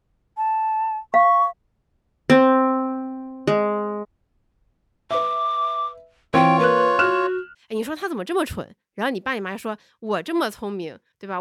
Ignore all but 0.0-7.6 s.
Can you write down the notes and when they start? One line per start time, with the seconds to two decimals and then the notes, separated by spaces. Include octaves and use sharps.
0.37 A5
1.14 F5 C#6
2.30 C4
3.47 G#3
5.11 B4 E5 D6
6.34 E3 C4 F4 C#5 G5 G#6
6.59 A#3 B4 F#6
6.99 F#4 F6 F#6 E7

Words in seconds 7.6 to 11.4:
哎，你说他怎么这么蠢？然后你爸你妈说，我这么聪明，对吧？